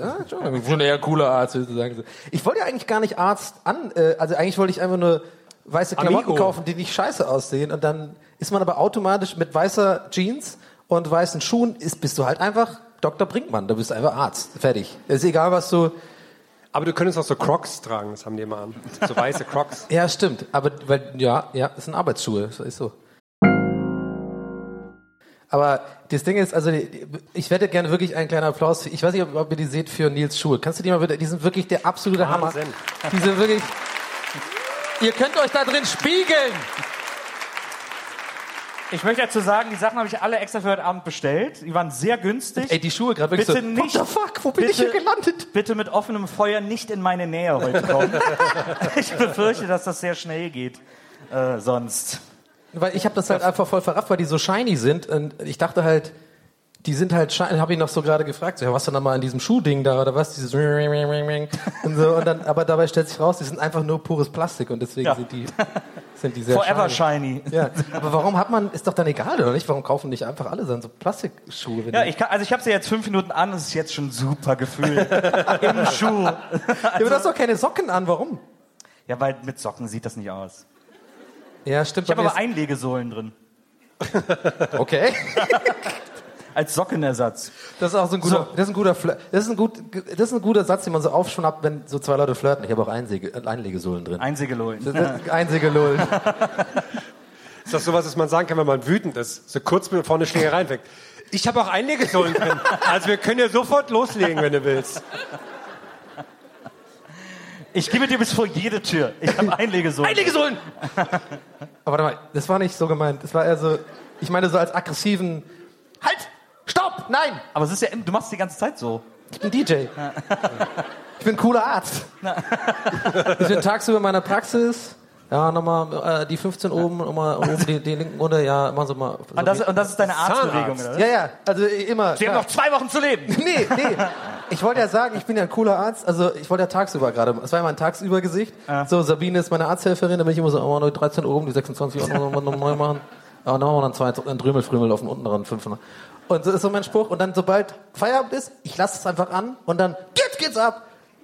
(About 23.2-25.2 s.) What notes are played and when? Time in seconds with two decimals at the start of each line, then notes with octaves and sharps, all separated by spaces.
23.42 G#1 F#3 C4 F5 F6 C7